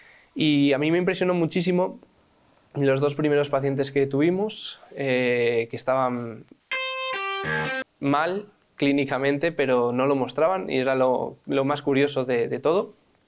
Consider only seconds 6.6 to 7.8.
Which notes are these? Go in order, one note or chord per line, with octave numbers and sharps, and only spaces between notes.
C5
G4
D#2
C4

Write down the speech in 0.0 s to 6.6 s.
Y a mí me impresionó muchísimo los dos primeros pacientes que tuvimos, eh, que estaban